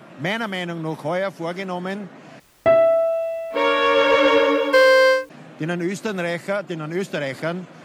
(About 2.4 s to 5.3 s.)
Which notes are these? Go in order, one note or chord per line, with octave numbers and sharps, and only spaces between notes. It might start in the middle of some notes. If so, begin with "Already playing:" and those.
E5
D4 A#4 C#5
C5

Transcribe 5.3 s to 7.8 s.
den Österreicher, den Österreichern